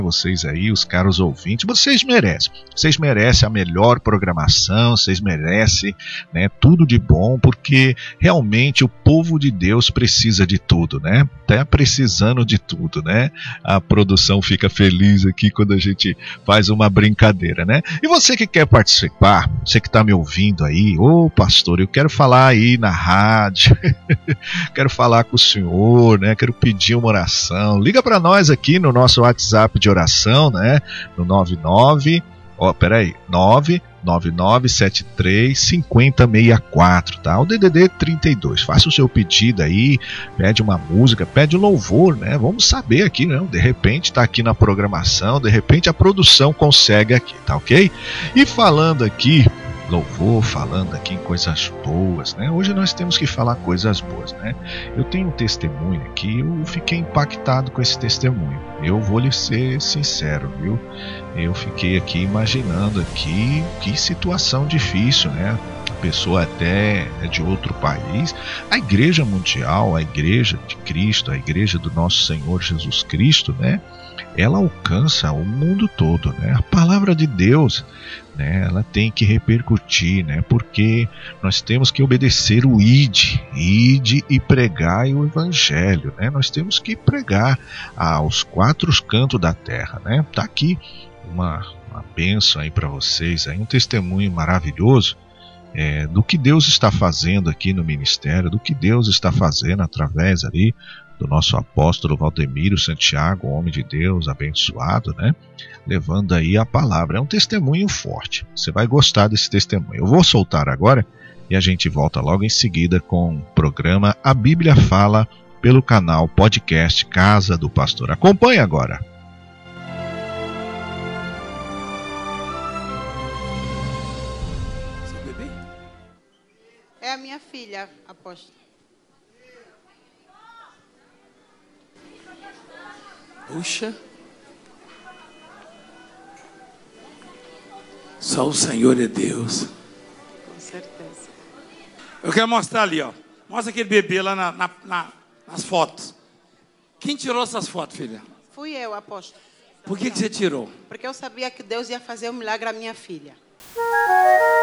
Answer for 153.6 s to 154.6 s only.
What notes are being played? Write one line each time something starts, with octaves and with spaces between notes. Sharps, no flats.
A#4
G#5
F#4
D#5
A#4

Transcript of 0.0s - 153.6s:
Vocês aí, os caros ouvintes, vocês merecem. Vocês merecem a melhor programação, vocês merecem, né, tudo de bom, porque realmente o povo de Deus precisa de tudo, né? Tá precisando de tudo, né? A produção fica feliz aqui quando a gente faz uma brincadeira, né? E você que quer participar, você que está me ouvindo aí, ô pastor, eu quero falar aí na rádio, quero falar com o senhor, né? Quero pedir uma oração. Liga para nós aqui no nosso WhatsApp de oração, né? No 99 Ó, oh, peraí, 99973 5064, tá? O DDD 32. Faça o seu pedido aí, pede uma música, pede um louvor, né? Vamos saber aqui, né? De repente tá aqui na programação, de repente a produção consegue aqui, tá ok? E falando aqui louvor, falando aqui em coisas boas, né? Hoje nós temos que falar coisas boas, né? Eu tenho um testemunho aqui, eu fiquei impactado com esse testemunho. Eu vou lhe ser sincero, viu? Eu fiquei aqui imaginando aqui que situação difícil, né? A pessoa até é de outro país. A igreja mundial, a igreja de Cristo, a igreja do nosso Senhor Jesus Cristo, né? ela alcança o mundo todo, né? A palavra de Deus, né? Ela tem que repercutir, né? Porque nós temos que obedecer o id, id e pregar o evangelho, né? Nós temos que pregar aos quatro cantos da terra, né? Tá aqui uma uma bênção aí para vocês, aí um testemunho maravilhoso é, do que Deus está fazendo aqui no ministério, do que Deus está fazendo através ali do nosso apóstolo Valdemiro Santiago, homem de Deus, abençoado, né? Levando aí a palavra. É um testemunho forte. Você vai gostar desse testemunho. Eu vou soltar agora e a gente volta logo em seguida com o programa A Bíblia Fala pelo canal podcast Casa do Pastor. Acompanhe agora. É a minha filha, apóstolo. Puxa. Só o Senhor é Deus. Com certeza. Eu quero mostrar ali, ó. Mostra aquele bebê lá na, na, na, nas fotos. Quem tirou essas fotos, filha? Fui eu, apóstolo. Por que, que você tirou? Porque eu sabia que Deus ia fazer um milagre à minha filha.